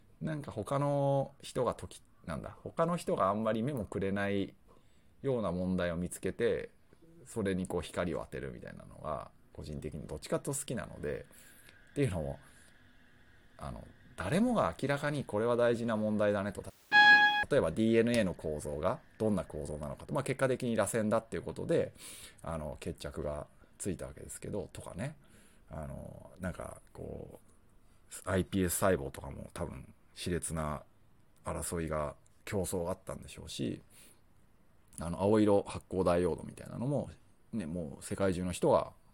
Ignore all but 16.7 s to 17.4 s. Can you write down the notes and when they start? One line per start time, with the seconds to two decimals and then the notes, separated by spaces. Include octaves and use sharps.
16.93 G#5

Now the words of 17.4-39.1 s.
例えば DNA の構造がどんな構造なのかと、まあ、結果的に螺旋だっていうことで あの決着がついたわけですけどとかね。あのなんかこ う iPS 細胞とかも多分熾烈な 争いが競争があったんでしょうしあの青色発光ダイオードみたいなのもね、もう世界中の人が